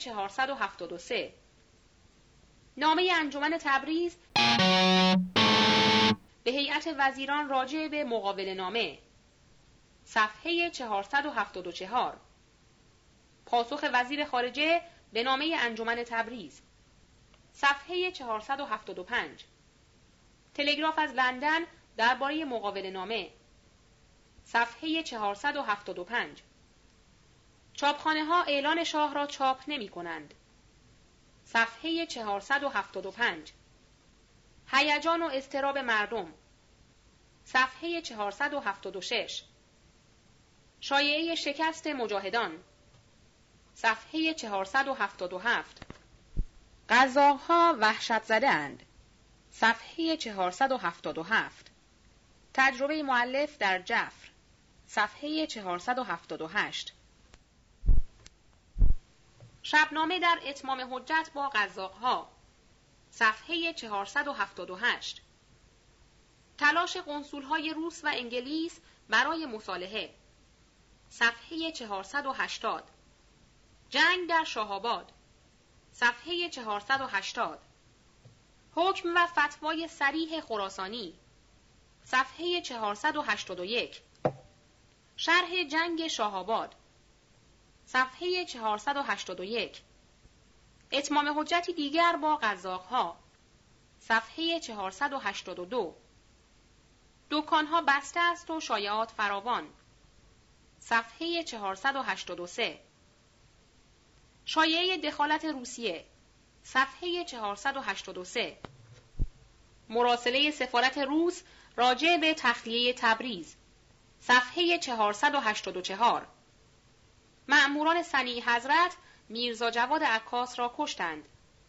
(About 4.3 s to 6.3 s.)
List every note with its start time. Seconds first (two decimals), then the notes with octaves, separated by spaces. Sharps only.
4.36 A#3 G#5
4.59 F#3
5.36 G#2 A3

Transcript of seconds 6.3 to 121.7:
به هیئت وزیران راجع به مقابل نامه. صفحه 474 پاسخ وزیر خارجه به نامه انجمن تبریز. صفحه 475 تلگراف از لندن درباره مقابل نامه. صفحه 475 چاپخانه ها اعلان شاه را چاپ نمی کنند. صفحه 475 هیجان و استراب مردم. صفحه 476 شایعه شکست مجاهدان. صفحه 477 قزاقها وحشت زده اند صفحه 477 تجربه معلف در جفر صفحه 478 شبنامه در اتمام حجت با قزاقها صفحه 478 تلاش های روس و انگلیس برای مصالحه صفحه 480 جنگ در شاهآباد صفحه 480 حکم و فتوای سریح خراسانی صفحه 481 شرح جنگ شاهآباد. صفحه 481 اتمام حجتی دیگر با قزاقها. صفحه 482 دکانها بسته است و شایعات فراوان. صفحه 483 شایعه دخالت روسیه. صفحه 483 مراسله سفارت روس راجع به تخلیه تبریز. صفحه 484 معموران سنی حضرت میرزا جواد عکاس را کشتند.